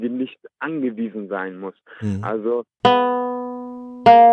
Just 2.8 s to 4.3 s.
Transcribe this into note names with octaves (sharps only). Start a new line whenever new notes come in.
B3
A#3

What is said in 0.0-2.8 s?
die nicht angewiesen sein muss. Mhm. Also